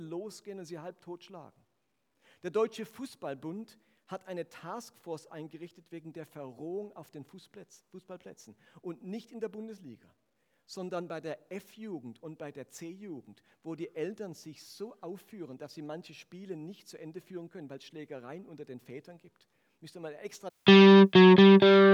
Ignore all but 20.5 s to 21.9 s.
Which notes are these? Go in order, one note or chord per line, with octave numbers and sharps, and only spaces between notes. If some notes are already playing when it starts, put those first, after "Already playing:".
G3
F#3
G3
G3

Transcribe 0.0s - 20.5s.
losgehen und sie halb totschlagen. Der Deutsche Fußballbund hat eine Taskforce eingerichtet wegen der Verrohung auf den Fußballplätzen und nicht in der Bundesliga, sondern bei der F-Jugend und bei der C-Jugend, wo die Eltern sich so aufführen, dass sie manche Spiele nicht zu Ende führen können, weil es Schlägereien unter den Vätern gibt. Müsste mal eine extra